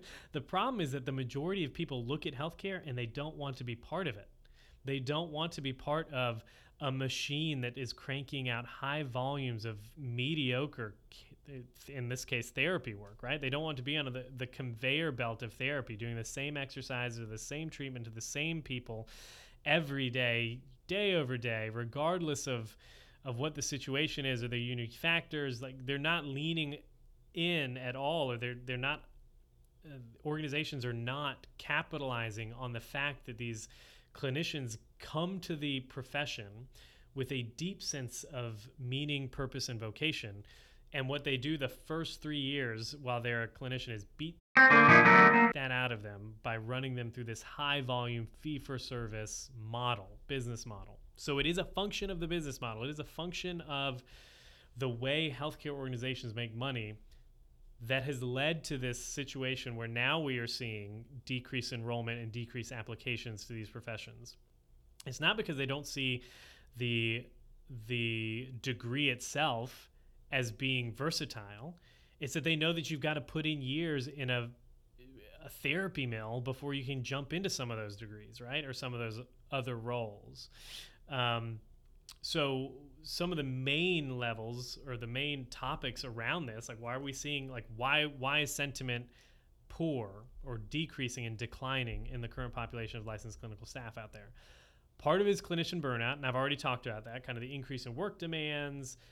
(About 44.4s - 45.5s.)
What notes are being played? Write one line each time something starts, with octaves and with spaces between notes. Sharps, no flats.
C4
D3 A#3
A#2 F3 D#4 E4
D3 F#3 A3 B3 A4 A#4
A#3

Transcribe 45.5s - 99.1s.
that out of them by running them through this high volume fee for service model, business model. So it is a function of the business model. It is a function of the way healthcare organizations make money that has led to this situation where now we are seeing decreased enrollment and decreased applications to these professions. It's not because they don't see the the degree itself as being versatile. It's that they know that you've got to put in years in a a therapy mill before you can jump into some of those degrees, right? Or some of those other roles. Um, so some of the main levels or the main topics around this, like why are we seeing like why why is sentiment poor or decreasing and declining in the current population of licensed clinical staff out there? Part of it is clinician burnout, and I've already talked about that, kind of the increase in work demands,